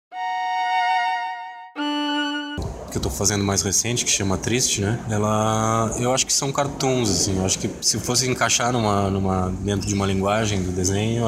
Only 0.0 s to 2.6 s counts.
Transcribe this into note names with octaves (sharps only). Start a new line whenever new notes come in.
F#5 A#5
D4 F#6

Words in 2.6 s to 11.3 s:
que eu tô fazendo mais recente, que chama Triste, né? Ela, eu acho que são cartoons, assim. Eu acho que se fosse encaixar numa, numa dentro de uma linguagem do desenho, eu